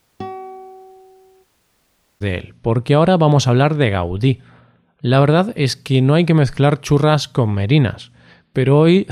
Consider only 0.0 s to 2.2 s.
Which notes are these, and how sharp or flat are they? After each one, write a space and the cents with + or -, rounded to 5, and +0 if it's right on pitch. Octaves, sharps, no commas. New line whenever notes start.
F#4 +40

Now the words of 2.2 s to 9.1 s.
de él, porque ahora vamos a hablar de Gaudí. La verdad es que no hay que mezclar churras con merinas, pero hoy